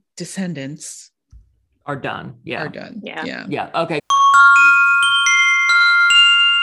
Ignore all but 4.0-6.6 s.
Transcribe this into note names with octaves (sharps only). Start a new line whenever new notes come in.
C#6
F6
D#7
G7
C7
F6
F7